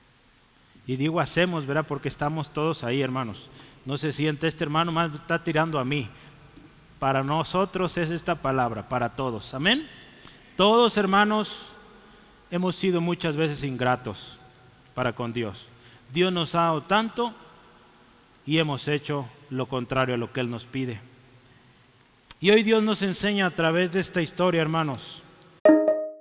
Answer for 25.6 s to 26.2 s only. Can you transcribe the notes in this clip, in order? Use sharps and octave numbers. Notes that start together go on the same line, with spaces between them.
D#4 G#4 D#5
D#5